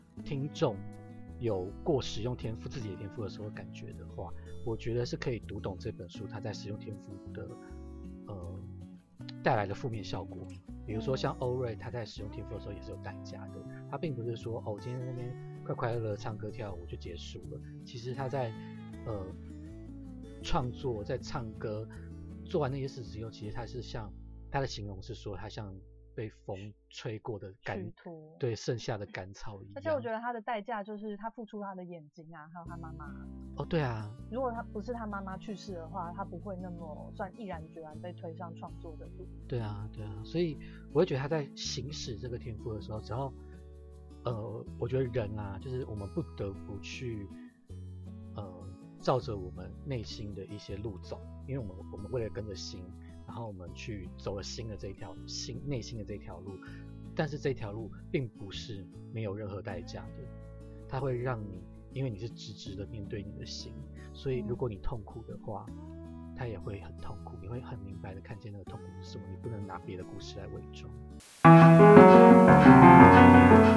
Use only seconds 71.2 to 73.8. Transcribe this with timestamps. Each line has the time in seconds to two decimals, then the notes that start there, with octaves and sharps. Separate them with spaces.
71.45 E3
71.62 E3
71.79 G#3
71.97 F#3
72.13 A#3
72.31 F#3
72.48 D2
72.65 C3
72.82 F3
73.00 F#2
73.17 B3
73.34 B3
73.51 A3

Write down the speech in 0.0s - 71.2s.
听众有过使用天赋自己的天赋的时候感觉的话，我觉得是可以读懂这本书，他在使用天赋的，呃，带来的负面效果。比如说像欧瑞，他在使用天赋的时候也是有代价的，他并不是说哦，今天在那边快快乐乐唱歌跳舞就结束了。其实他在，呃。创作在唱歌，做完那些事之后，其实他是像他的形容是说，他像被风吹过的干土，对，剩下的干草一样。而且我觉得他的代价就是他付出他的眼睛啊，还有他妈妈。哦，对啊。如果他不是他妈妈去世的话，他不会那么算毅然决然被推上创作的路。对啊，对啊。所以我会觉得他在行使这个天赋的时候，只要呃，我觉得人啊，就是我们不得不去呃。照着我们内心的一些路走，因为我们我们为了跟着心，然后我们去走了新的这一条心内心的这条路，但是这条路并不是没有任何代价的，它会让你，因为你是直直的面对你的心，所以如果你痛苦的话，它也会很痛苦，你会很明白的看见那个痛苦是什么，你不能拿别的故事来伪装。